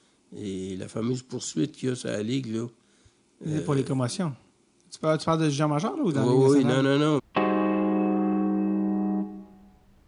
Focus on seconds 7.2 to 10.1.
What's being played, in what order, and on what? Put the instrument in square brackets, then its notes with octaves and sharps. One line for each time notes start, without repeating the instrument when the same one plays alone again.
[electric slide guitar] G3 D#4 F#4 G#4 C5